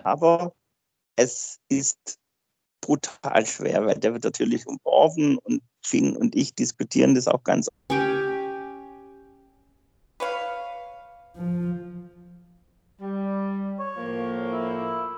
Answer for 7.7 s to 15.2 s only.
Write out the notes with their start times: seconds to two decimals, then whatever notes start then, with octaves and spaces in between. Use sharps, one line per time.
7.90 C#4 G4
10.20 B4 C#5 F5
11.36 F3
13.00 G3
13.79 C#5
13.96 A2 F3 A#3
14.51 E4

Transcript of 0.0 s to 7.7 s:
Aber es ist brutal schwer, weil der wird natürlich umworfen und Finn und ich diskutieren das auch ganz